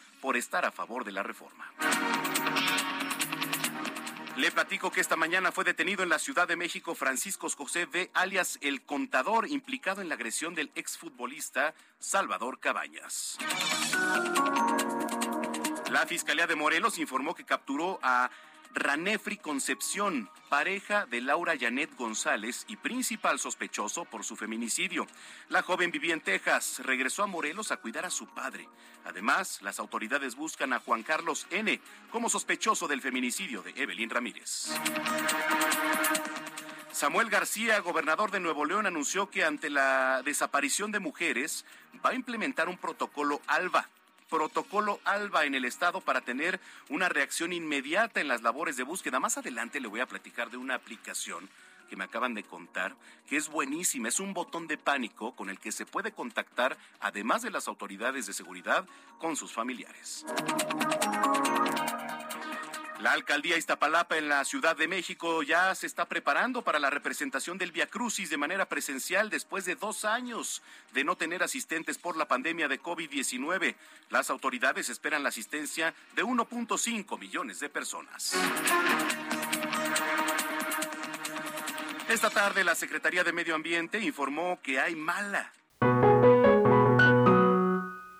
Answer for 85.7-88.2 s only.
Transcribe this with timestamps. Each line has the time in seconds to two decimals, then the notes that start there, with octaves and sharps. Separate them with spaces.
85.82 B2 B4
86.03 B2 G#4
86.23 B3 B4
86.44 G#3 C#5
86.65 B2
86.71 B5
86.85 B2
86.99 F#6
87.06 B3
87.26 F#3 D#6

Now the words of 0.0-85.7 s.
por estar a favor de la reforma. Le platico que esta mañana fue detenido en la Ciudad de México Francisco José V. alias El Contador, implicado en la agresión del exfutbolista Salvador Cabañas. La Fiscalía de Morelos informó que capturó a Ranefri Concepción, pareja de Laura Janet González y principal sospechoso por su feminicidio. La joven vivía en Texas, regresó a Morelos a cuidar a su padre. Además, las autoridades buscan a Juan Carlos N. como sospechoso del feminicidio de Evelyn Ramírez. Samuel García, gobernador de Nuevo León, anunció que ante la desaparición de mujeres va a implementar un protocolo ALBA protocolo ALBA en el estado para tener una reacción inmediata en las labores de búsqueda. Más adelante le voy a platicar de una aplicación que me acaban de contar, que es buenísima. Es un botón de pánico con el que se puede contactar, además de las autoridades de seguridad, con sus familiares. La alcaldía Iztapalapa en la Ciudad de México ya se está preparando para la representación del Via Crucis de manera presencial después de dos años de no tener asistentes por la pandemia de COVID-19. Las autoridades esperan la asistencia de 1.5 millones de personas. Esta tarde la Secretaría de Medio Ambiente informó que hay mala